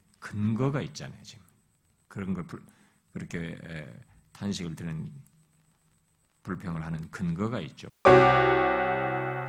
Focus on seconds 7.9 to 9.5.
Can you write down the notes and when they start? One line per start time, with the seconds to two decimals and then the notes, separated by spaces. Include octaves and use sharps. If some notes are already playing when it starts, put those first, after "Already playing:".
8.05 C2 F#4 G4 C#5 D6